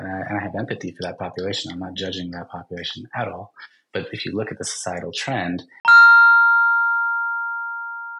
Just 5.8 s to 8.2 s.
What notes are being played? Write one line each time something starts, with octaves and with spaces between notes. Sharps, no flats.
A#5 F6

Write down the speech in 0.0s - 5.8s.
And I, and I have empathy for that population. I'm not judging that population at all. But if you look at the societal trend,